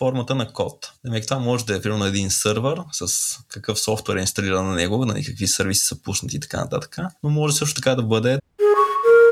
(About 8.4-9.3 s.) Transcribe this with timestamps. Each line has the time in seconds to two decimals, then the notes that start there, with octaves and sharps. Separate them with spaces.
8.60 G#4
8.76 C#6
9.04 A#4